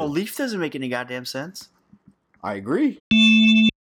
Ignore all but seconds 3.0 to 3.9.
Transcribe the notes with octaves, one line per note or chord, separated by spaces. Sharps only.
A3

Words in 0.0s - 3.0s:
Well, leaf doesn't make any goddamn sense. I agree.